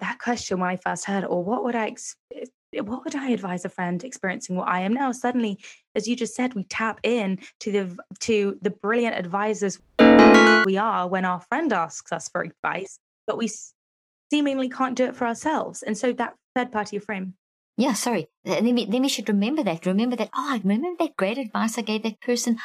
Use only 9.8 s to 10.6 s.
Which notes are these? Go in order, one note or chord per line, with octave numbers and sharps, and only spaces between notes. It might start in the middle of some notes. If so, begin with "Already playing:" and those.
A#3 C#4 D#4 A4 B4 D#5
A3 F4 A4 A#4 G#5
C#6 F6 B6
F#6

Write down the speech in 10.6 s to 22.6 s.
we are when our friend asks us for advice, but we seemingly can't do it for ourselves. And so that third party frame yeah, sorry. Then we, then we should remember that. Remember that, oh, I remember that great advice I gave that person.